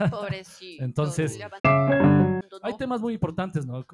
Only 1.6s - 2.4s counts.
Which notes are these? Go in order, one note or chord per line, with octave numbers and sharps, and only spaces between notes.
C#3 E5 D6 C7 E7
C#4 C#5 G#6
G2 D3
F#3